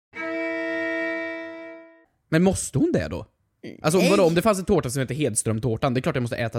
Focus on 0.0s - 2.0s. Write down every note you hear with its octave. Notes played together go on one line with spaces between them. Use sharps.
E4 A#4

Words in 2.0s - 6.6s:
Men måste hon det då? Alltså Nej. vadå, om det fanns en tårta som heter Hedströmtårtan, det är klart jag måste äta